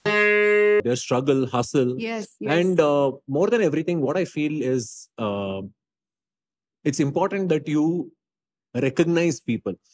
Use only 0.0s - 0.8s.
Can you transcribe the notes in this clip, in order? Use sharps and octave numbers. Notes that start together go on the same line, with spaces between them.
G#3